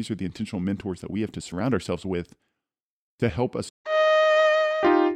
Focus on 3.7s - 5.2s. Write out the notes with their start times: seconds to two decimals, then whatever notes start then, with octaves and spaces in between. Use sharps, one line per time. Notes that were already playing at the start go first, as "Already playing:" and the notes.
3.88 D#5
4.83 D#4 F4 G4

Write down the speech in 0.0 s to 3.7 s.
these are the intentional mentors that we have to surround ourselves with to help us